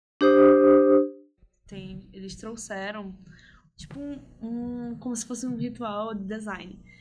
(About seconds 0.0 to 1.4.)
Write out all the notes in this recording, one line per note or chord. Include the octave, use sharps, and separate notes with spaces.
D4 G4 C5 D#6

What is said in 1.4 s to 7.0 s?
têm, eles trouxeram tipo um, um, como se fosse um ritual de design,